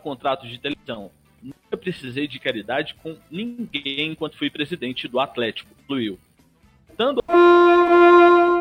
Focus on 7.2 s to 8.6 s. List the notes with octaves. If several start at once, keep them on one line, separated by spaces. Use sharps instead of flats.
F4
F4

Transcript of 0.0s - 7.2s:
contratos de televisão. Nunca precisei de caridade com ninguém enquanto fui presidente do Atlético, incluiu. Voltando